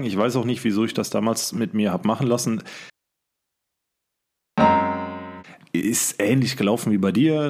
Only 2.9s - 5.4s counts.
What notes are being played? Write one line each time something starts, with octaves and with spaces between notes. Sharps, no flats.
F#2 G#3 C4 A#5